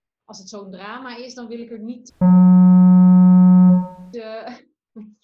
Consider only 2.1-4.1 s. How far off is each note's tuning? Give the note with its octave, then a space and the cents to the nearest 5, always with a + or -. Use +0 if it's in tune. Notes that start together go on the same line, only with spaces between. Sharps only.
F#3 -25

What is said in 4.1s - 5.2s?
Uh,